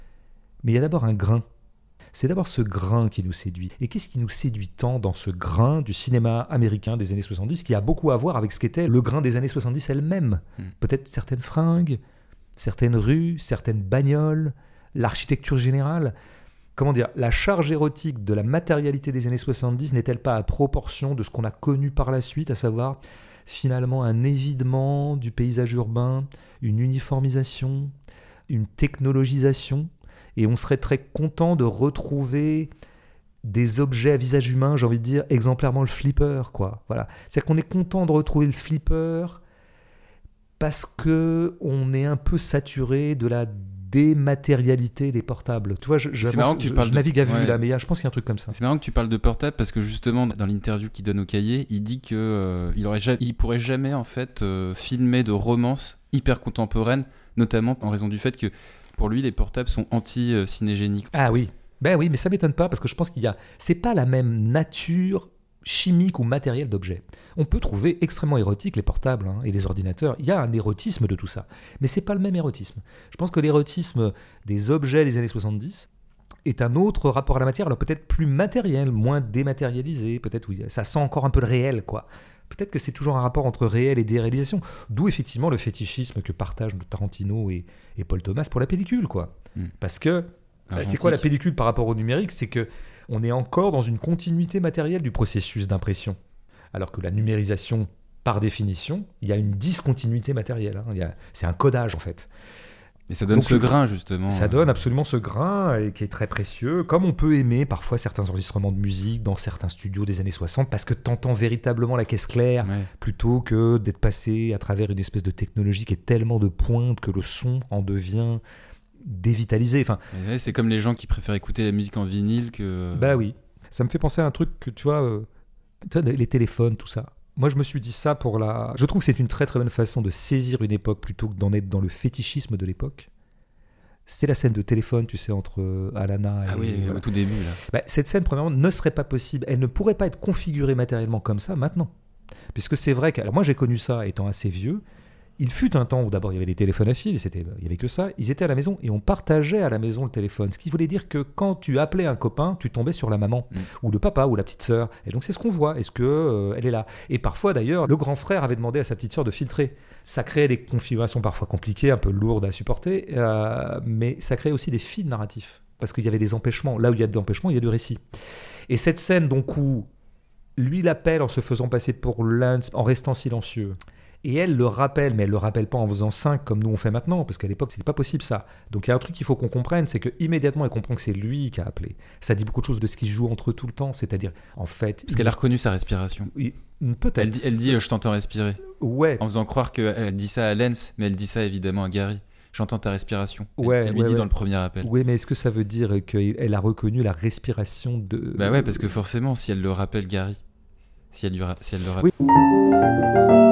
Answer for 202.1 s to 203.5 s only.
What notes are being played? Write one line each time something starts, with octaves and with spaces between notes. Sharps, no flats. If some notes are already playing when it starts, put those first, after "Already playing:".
C#3
A#5
C#3 A5
G3
C#4
F5
A#2 G5
A#2 G5
G3 F5
A#3 E5